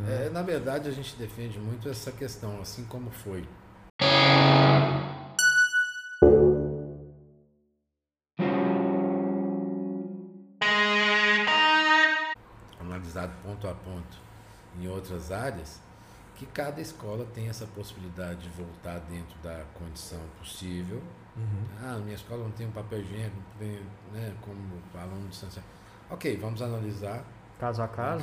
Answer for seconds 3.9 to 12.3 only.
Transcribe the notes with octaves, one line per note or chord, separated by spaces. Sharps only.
F2 C#3 C#5
F#6
D2
F3 G3 C#4 F4 F#4 C5
G#3
D#4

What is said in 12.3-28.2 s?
analisado ponto a ponto em outras áreas, que cada escola tem essa possibilidade de voltar dentro da condição possível. Uhum. Ah, minha escola não tem um papel higiênico, tem, né, como aluno distanciado. Ok, vamos analisar. Caso a caso.